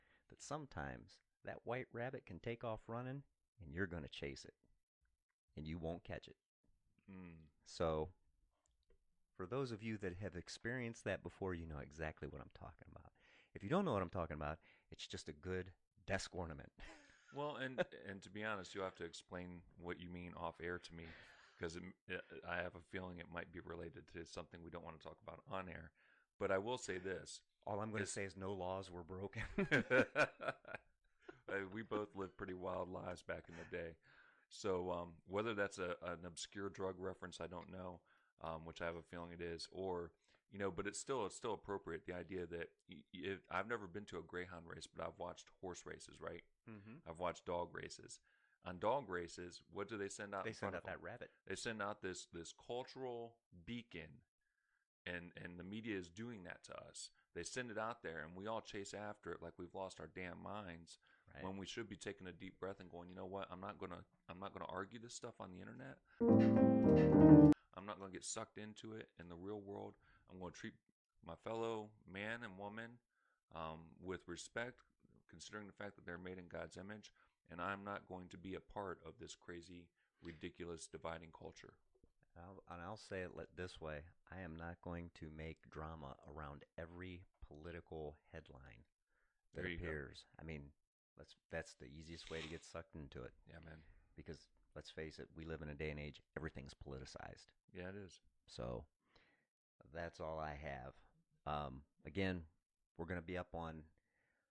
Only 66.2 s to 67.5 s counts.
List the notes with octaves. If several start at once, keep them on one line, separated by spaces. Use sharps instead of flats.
A#3
A2 G3 C4
A2 G3 C4
D#2 D#3 G3
D#2 D#3 G3 D4
D#4
D3 D4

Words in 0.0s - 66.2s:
that sometimes that white rabbit can take off running, and you're going to chase it, and you won't catch it. Mm. So, for those of you that have experienced that before, you know exactly what I'm talking about. If you don't know what I'm talking about, it's just a good desk ornament. Well, and and to be honest, you'll have to explain what you mean off air to me because I have a feeling it might be related to something we don't want to talk about on air. But I will say this: All I'm going to say is no laws were broken. Uh, we both lived pretty wild lives back in the day. So um, whether that's a, an obscure drug reference, I don't know, um, which I have a feeling it is, or you know, but it's still it's still appropriate. The idea that I've never been to a greyhound race, but I've watched horse races, right? mm-hmm. I've watched dog races. On dog races, what do they send out? They send out that rabbit. They send out this this cultural beacon, and and the media is doing that to us. They send it out there, and we all chase after it like we've lost our damn minds. Right. When we should be taking a deep breath and going, you know what? I'm not gonna I'm not gonna argue this stuff on the internet.